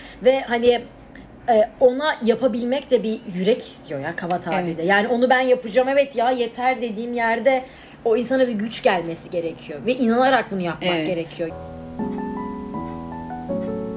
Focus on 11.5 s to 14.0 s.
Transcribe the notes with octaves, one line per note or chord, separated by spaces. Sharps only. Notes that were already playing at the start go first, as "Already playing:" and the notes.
Already playing: E2 B2 B3 C#5
C#2 C#3 F#3 B3 A5
A5
B5
E2 E3 B3 B5
A5
F#5
A2 F#3 C#4 C#5
A4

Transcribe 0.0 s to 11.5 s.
Ve hani e, ona yapabilmek de bir yürek istiyor ya kaba tabirle. Evet. Yani onu ben yapacağım evet ya yeter dediğim yerde o insana bir güç gelmesi gerekiyor. Ve inanarak bunu yapmak Evet, gerekiyor.